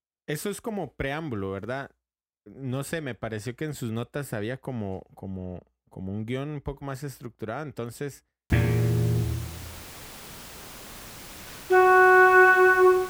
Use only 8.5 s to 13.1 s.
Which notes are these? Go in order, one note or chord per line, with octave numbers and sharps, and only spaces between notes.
E2 A#2
F#4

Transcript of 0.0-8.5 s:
eso es como preámbulo, ¿verdad? No sé, me pareció que en sus notas había como, como, como un guion un poco más estructurado. Entonces,